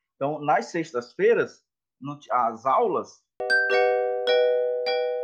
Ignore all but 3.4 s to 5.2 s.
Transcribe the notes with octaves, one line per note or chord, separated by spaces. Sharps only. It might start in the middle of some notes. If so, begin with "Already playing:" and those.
Already playing: G4 B4 D#5 F#5
G6
G4 B4 D#5 F#5
B4 D#5 G5
B4 D#5 G5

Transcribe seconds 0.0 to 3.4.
Então, nas sextas-feiras, as aulas